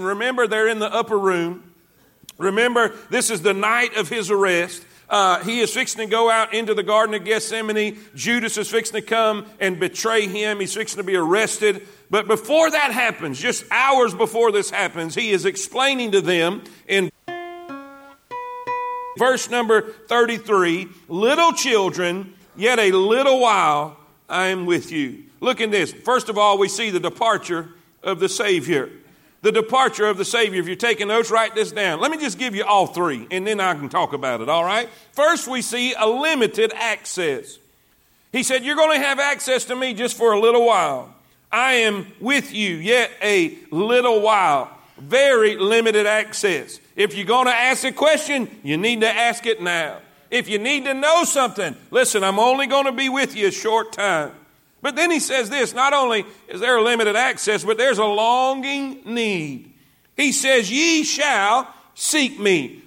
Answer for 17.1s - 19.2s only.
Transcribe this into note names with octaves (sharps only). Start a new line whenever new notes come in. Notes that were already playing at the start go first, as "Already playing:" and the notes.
F4
C#4
B4
B4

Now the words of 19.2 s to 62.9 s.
verse number 33 Little children, yet a little while I am with you. Look in this. First of all, we see the departure of the Savior the departure of the Savior. If you're taking notes, write this down. Let me just give you all three, and then I can talk about it, all right? First, we see a limited access. He said, You're going to have access to me just for a little while. I am with you yet a little while. Very limited access. If you're going to ask a question, you need to ask it now. If you need to know something, listen, I'm only going to be with you a short time. But then he says this not only is there limited access, but there's a longing need. He says, Ye shall seek me.